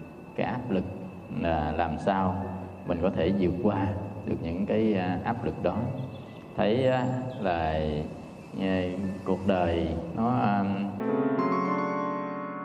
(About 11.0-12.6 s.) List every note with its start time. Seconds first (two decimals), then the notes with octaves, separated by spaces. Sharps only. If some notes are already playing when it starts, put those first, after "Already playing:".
Already playing: B2 A3 C4
11.09 C#3
11.38 F#3 C6
11.52 C#6
11.65 D4 C6
11.78 C#6